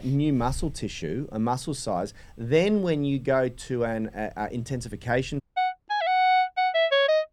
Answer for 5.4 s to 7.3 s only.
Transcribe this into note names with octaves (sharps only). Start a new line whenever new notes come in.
F#5
G#5
E5
F#5
F#5
E5
C#5
D#5